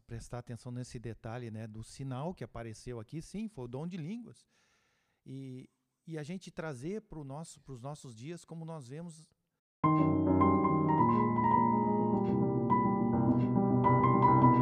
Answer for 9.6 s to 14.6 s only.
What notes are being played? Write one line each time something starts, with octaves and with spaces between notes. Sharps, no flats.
D#3 C6
F#2
D#3
F#2
G3 C6
F#2
C6
D#3
D#3 A#5
A#2 B5
C6
G#3 B5
G#3
B5
G#3 A#5
A#2 B5
G#3
G#3
A#2
G3
C2
G3
A#2
G3 B5
G3
A#2
C2
B2
G3
G3
B2
C2 B5
C2 C6
G3
B5
C2
B2 B5